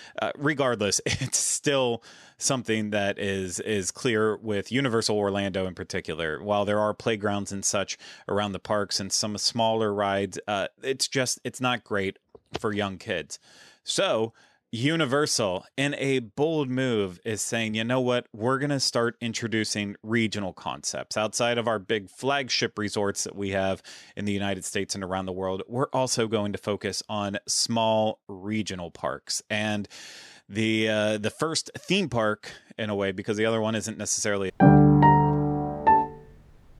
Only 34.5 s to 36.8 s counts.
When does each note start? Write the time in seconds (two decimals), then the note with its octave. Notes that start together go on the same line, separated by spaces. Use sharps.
34.60 D2 D3 G3 G5
35.02 A#5
35.87 A5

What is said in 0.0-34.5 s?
uh, regardless it's still something that is is clear with universal orlando in particular. While there are playgrounds and such around the parks and some smaller rides uh, it's just it's not great for young kids so Universal, in a bold move, is saying, you know what? We're going to start introducing regional concepts outside of our big flagship resorts that we have in the United States and around the world. We're also going to focus on small regional parks. And the uh, the first theme park in a way because the other one isn't necessarily